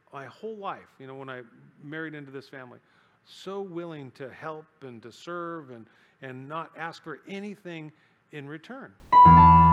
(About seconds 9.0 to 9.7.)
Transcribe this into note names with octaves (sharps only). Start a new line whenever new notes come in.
B5
E2
A5